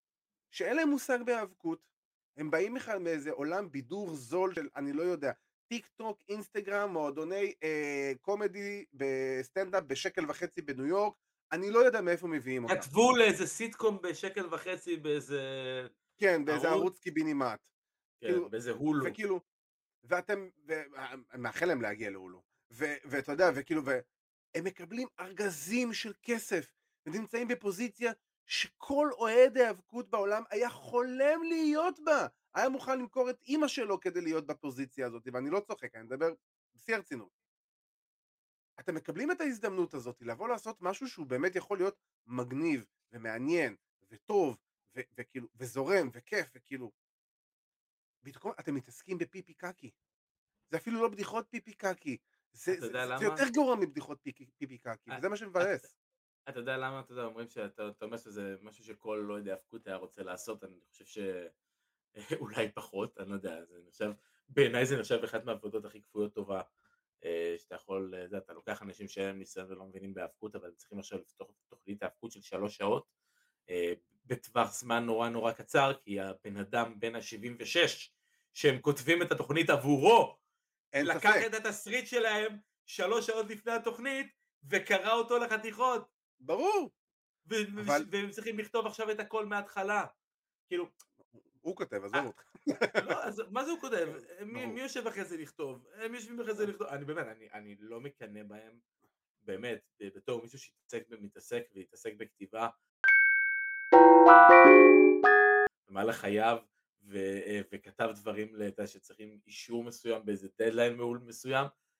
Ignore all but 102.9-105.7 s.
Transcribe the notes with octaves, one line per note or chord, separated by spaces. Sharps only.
G6 C#7
E4 F4 B4 C#5 G5 A#5
F5 G5 B5 D6 E6 F#6
F4 C5 C#6 A#6 B6 D7
D4 F#4 G#4 D7
G#4 F#5 D#6 G#6 A6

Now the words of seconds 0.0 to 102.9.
שאין להם מושג בהיאבקות, הם באים בכלל מאיזה עולם בידור זול של אני לא יודע, טיק טוק, אינסטגרם, מועדוני אה, comedy בסטנדאפ בשקל וחצי בניו יורק, אני לא יודע מאיפה מביאים אותם. כתבו לאיזה סיטקום בשקל וחצי באיזה... כן, באיזה ערוץ, ערוץ קיבינימט. כן, כאילו, באיזה הולו. וכאילו, ואתם, ואני מאחל להם להגיע להולו. ואתה יודע, וכאילו, והם מקבלים ארגזים של כסף, ונמצאים בפוזיציה שכל אוהד ההיאבקות בעולם היה חולם להיות בה, היה מוכן למכור את אימא שלו כדי להיות בפוזיציה הזאת, ואני לא צוחק, אני מדבר בשיא הרצינות. אתם מקבלים את ההזדמנות הזאת לבוא לעשות משהו שהוא באמת יכול להיות מגניב ומעניין וטוב ו- וכאילו וזורם וכיף וכאילו בתקום, אתם מתעסקים בפיפי קקי. זה אפילו לא בדיחות פיפי קקי. זה, זה, זה יותר גרוע מבדיחות פיפי, פיפי קקי וזה מה שמבאס. אתה יודע למה, אתה יודע, אומרים שאתה אומר שזה משהו שכל לא יודע הפקות היה רוצה לעשות, אני חושב שאולי פחות, אני לא יודע, זה נחשב, בעיניי זה נחשב אחת מהעבודות הכי כפויות טובה, אה, שאתה יכול, אתה יודע, אתה לוקח אנשים שאין להם ניסיון ולא מבינים בהאבקות, אבל הם צריכים עכשיו לפתוח תוכנית האבקות של שלוש שעות, אה, בטווח זמן נורא נורא קצר, כי הבן אדם בן ה-76, שהם כותבים את התוכנית עבורו, לקח את התסריט שלהם שלוש שעות לפני התוכנית, וקרא אותו לחתיכות. ברור. אבל... והם צריכים לכתוב עכשיו את הכל מההתחלה. כאילו... הוא כותב, עזוב אותך. לא, אז מה זה הוא כותב? מי, מי יושב אחרי זה לכתוב? הם יושבים אחרי זה לכתוב. אני באמת, אני, אני לא מקנא בהם, באמת, בתור מישהו שהתעסק ומתעסק והתעסק בכתיבה